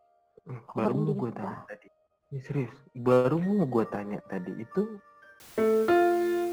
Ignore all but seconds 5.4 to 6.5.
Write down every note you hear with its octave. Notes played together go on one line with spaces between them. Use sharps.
A3
F4